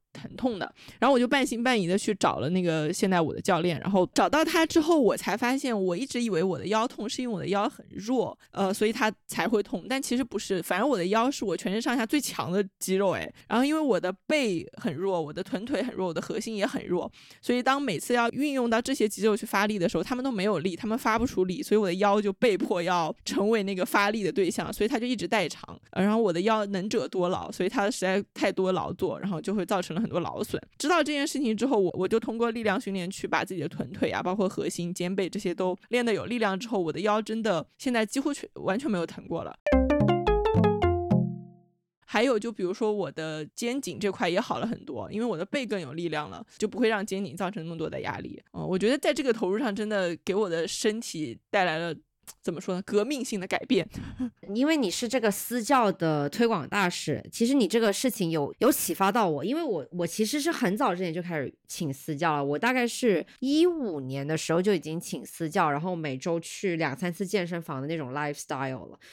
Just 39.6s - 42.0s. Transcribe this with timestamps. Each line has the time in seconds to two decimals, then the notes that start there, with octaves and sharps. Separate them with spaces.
39.66 D5
39.72 C2 C4 C5
39.90 D4 D5
40.00 C3 G#3
40.08 F4 F5
40.27 G#1 G#4 G#5
40.45 A4 A5
40.54 G#2 F3 A3
40.64 G#4 G#5
40.82 F2 F4 F5
41.11 C3 F3 G#3